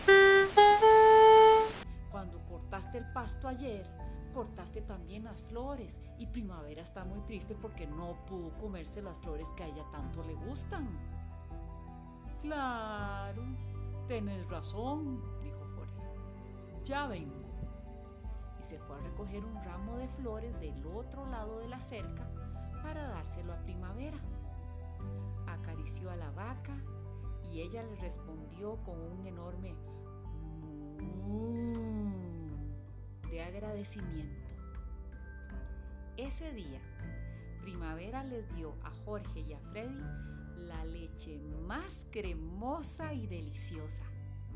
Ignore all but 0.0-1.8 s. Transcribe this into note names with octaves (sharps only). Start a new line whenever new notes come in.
G4
G#4
A4